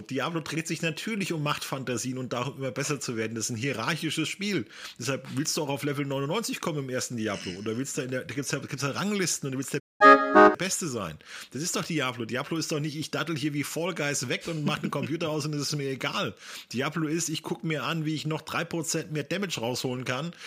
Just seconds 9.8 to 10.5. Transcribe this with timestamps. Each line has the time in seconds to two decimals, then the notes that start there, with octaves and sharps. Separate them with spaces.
10.01 C#4 G#4 D#5 G#5
10.35 G#3 D#4 F#4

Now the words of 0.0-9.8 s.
Diablo dreht sich natürlich um Machtfantasien und darum immer besser zu werden. Das ist ein hierarchisches Spiel. Deshalb willst du auch auf Level 99 kommen im ersten Diablo. Oder willst du in der, da gibt's ja, gibt's ja Ranglisten und du willst der